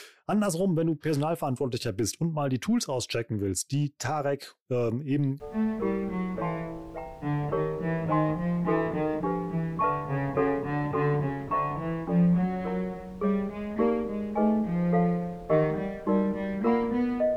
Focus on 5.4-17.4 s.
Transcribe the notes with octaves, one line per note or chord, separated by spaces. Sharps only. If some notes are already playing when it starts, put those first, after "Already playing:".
Already playing: A4 D5 F#5 A5
A3
G3 E4 G4 A#4
F#3
E3 A4 C#5 F5 A5 C6
B4 E5 G5 A#5
D3
D#3 D#4 G4 A#4 C#5
E3
D#3 C5 D#5 G#5 C6
F3
E3 D4 F#4 A4
D#3
F3 D4 G4 B4
E3
D3 B4 E5 A5 C#6
C#3
C#3 F#4 A4 C#5 F#5
D3
D3 C#4 F#4 A4
C#3
D3 C5 E5 G5 A#5 C#6
E3
F3 C#4 F4 A4 D5
F#3
F4 A#4 C#5 F#5 A#5
G3 G#4 C#5 E5
G#3
A#3 D#4 G4 A#4 D5
G#3
A3 D#4 G#4 B4 D#5 G#5
F3
A4 C#5 F5 A5
D#3 G4 A#4 D#5 F#5
G3
G3 D#4 F#4 A#4 D5
G3
A#3 F4 A#4 D5 F#5 B5
B3
D#5